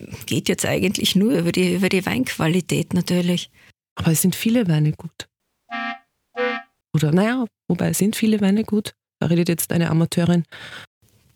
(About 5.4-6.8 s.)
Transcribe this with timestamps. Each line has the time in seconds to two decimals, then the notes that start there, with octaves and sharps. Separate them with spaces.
5.71 A#3 C4
6.36 A#3 C4 B4